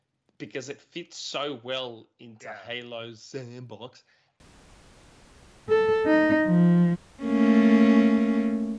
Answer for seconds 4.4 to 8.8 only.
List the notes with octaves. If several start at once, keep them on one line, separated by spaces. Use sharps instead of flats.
A4
D#4
F3
A3 A#3 C#4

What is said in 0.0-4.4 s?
because it fits so well into Yeah. Halo's sandbox.